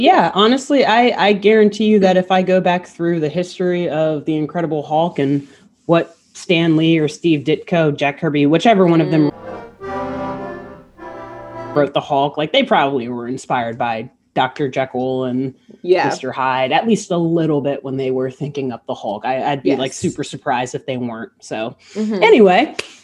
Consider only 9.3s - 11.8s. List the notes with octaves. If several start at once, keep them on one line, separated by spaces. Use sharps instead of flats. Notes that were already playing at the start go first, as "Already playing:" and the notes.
Already playing: G#2 E3 G3 A#3
C5
A#4
E2 C3 G3 G4
F4
A#2 G3 C4 E4 F4
G4
F4
E5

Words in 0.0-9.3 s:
yeah. Honestly, I I guarantee you that if I go back through the history of the Incredible Hulk and what Stan Lee or Steve Ditko, Jack Kirby, whichever one of them Mm.